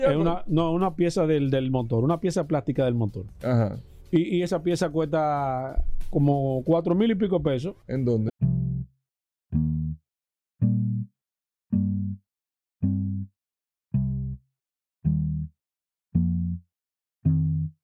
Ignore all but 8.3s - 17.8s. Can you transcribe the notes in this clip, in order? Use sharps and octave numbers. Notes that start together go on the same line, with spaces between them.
C2 C3 F3
D#2 D#3 A#3
A#2 G3 A#3
G2 G3 A#3
G2 G3 C4
C2 C3 G3
D#2 D#3 G3
F2 F3 A#3
F2 D#3 C4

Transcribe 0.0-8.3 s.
es pero- una, no, una pieza del, del motor, una pieza plástica del motor. Ajá. Y, y esa pieza cuesta como cuatro mil y pico pesos ¿En dónde?